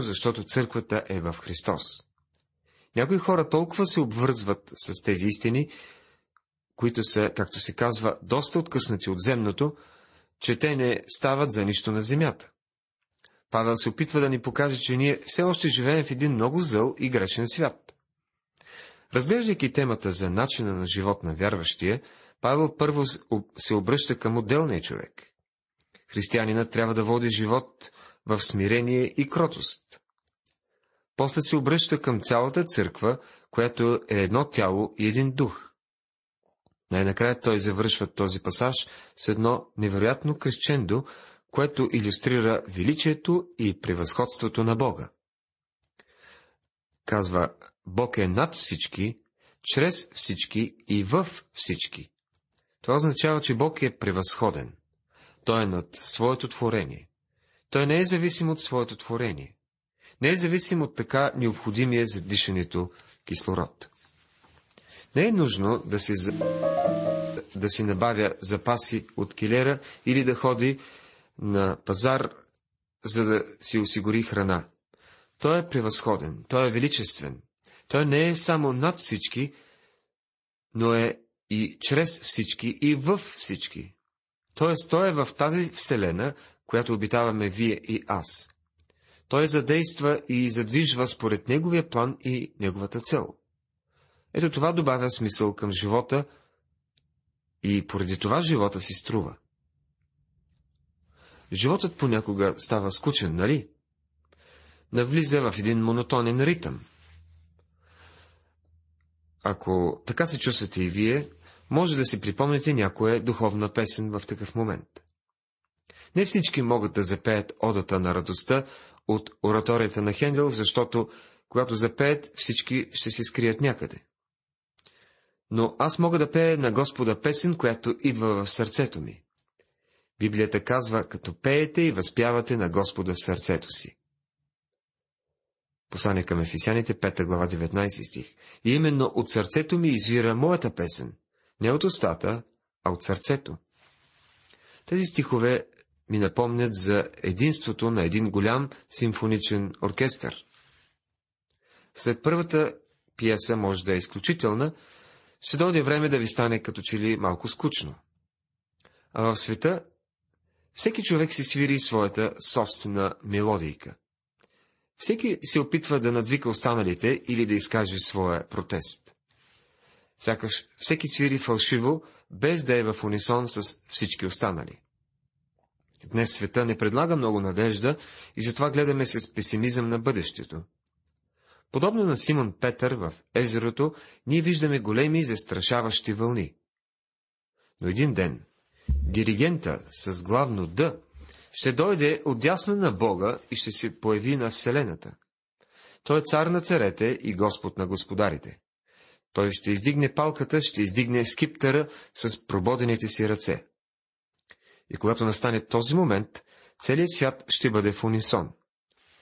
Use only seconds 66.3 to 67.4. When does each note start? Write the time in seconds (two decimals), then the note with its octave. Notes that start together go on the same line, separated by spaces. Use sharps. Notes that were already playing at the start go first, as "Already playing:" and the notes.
Already playing: G#2 E3
66.41 C5 D5
66.63 C#5 D#5
66.77 F5
66.84 G#2 E3 D5 E5
67.05 C#5 D#5